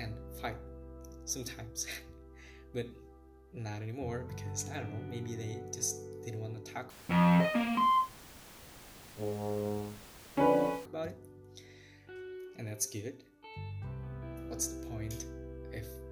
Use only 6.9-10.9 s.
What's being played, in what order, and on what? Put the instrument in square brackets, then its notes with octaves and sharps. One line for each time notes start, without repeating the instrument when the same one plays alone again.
[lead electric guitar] F2
D#5
A#3
C6
[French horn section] G#2
[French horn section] F2 D3 D4 [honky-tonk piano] C#4 B4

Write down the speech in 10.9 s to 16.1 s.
about it. And that's good. What's the point if